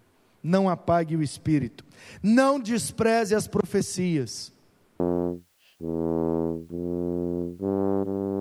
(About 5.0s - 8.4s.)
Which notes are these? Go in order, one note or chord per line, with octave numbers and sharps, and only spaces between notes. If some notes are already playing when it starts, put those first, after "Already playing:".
Already playing: F2
E2
F2
G2
G2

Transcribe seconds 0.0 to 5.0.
Não apague o espírito, não despreze as profecias.